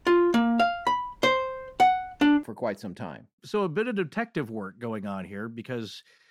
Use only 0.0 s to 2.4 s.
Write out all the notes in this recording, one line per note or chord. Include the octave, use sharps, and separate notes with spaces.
F4
A#3
F5
B5
C5
F#5
D4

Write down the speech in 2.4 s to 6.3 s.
for quite some time. so a bit of detective work going on here because